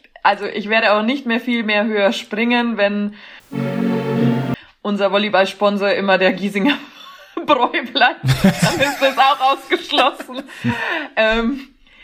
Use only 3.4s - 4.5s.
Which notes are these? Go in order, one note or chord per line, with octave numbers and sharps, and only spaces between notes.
C#3 F#3 A#3 C#4 A4
A4
C3 F3 A#3 D4 A#4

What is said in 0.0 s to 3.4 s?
also ich werde auch nicht mehr viel mehr höher springen, wenn